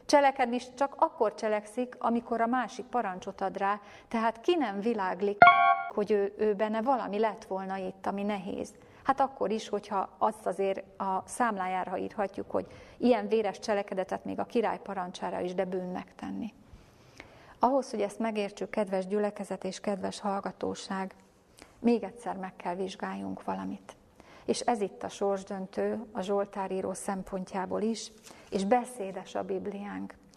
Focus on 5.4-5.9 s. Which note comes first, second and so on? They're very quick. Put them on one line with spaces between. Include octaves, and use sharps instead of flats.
F5 C#6 G5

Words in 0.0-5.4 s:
Cselekedni is csak akkor cselekszik, amikor a másik parancsot ad rá, tehát ki nem világlik,